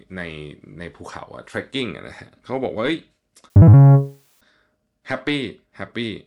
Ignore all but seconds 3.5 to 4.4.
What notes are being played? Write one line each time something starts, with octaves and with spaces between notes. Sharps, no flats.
G2
E3
G#2
C#3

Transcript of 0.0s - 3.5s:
ใน ในภูเขาอะ trekking นะฮะเขาบอกว่า